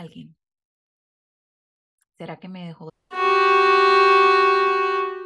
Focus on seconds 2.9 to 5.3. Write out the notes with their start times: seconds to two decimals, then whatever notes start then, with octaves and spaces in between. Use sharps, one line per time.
3.14 F#4 G4